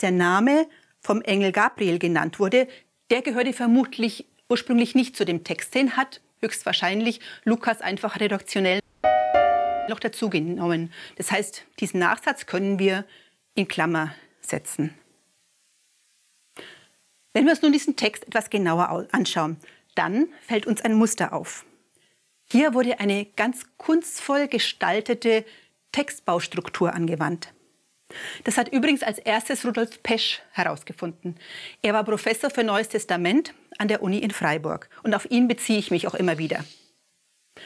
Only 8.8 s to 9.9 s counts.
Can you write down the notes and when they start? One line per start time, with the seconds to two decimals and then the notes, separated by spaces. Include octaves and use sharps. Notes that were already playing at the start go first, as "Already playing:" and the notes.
9.04 D#5 F#5
9.34 D5 F5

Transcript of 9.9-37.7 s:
noch dazugenommen. Das heißt, diesen Nachsatz können wir in Klammer setzen. Wenn wir uns nun diesen Text etwas genauer anschauen, dann fällt uns ein Muster auf. Hier wurde eine ganz kunstvoll gestaltete Textbaustruktur angewandt. Das hat übrigens als erstes Rudolf Pesch herausgefunden. Er war Professor für Neues Testament an der Uni in Freiburg und auf ihn beziehe ich mich auch immer wieder.